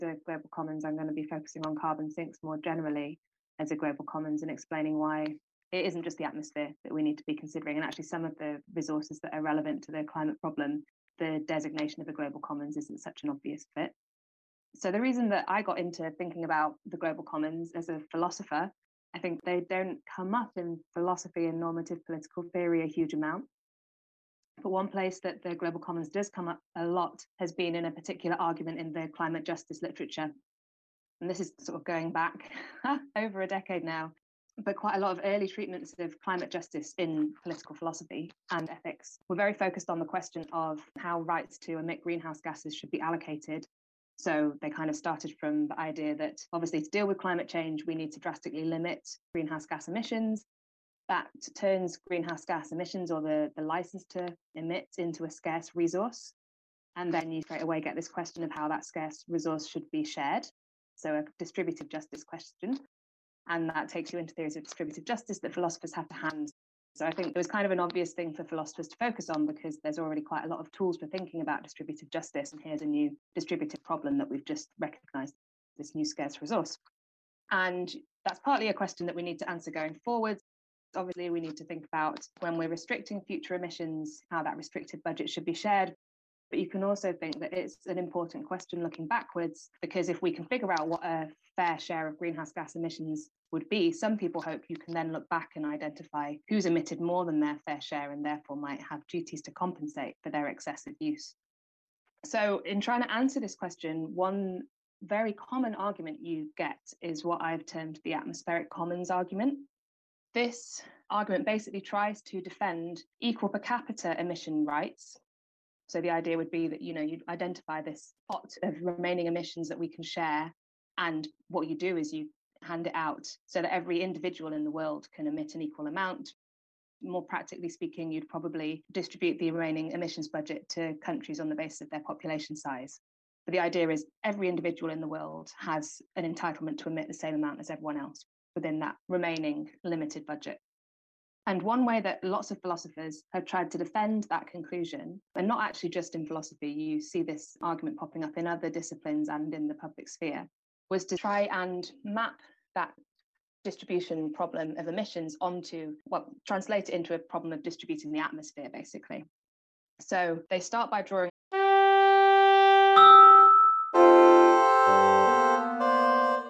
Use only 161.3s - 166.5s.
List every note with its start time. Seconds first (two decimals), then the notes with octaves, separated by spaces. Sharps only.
161.54 G4
162.96 D#6 E6
163.94 C4 D#4 F4 G4 A4 C5
164.87 G2
165.26 A#3 B3
165.80 C5 D5